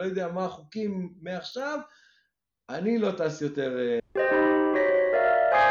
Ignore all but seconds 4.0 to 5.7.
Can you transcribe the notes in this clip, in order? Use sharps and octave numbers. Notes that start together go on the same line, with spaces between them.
G4 C5 D#5
D#4 G4 B5
F#4 C5 C#5 A#6 B6
A#4 D5 E5 F5
C5 G#5 D6 D#6 G#6 C7